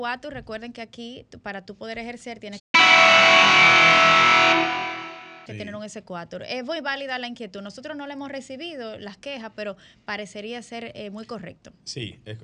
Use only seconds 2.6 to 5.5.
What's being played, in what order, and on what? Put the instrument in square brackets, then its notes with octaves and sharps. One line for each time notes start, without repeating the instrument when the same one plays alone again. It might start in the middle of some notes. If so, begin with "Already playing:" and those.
[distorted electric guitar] E4 F#4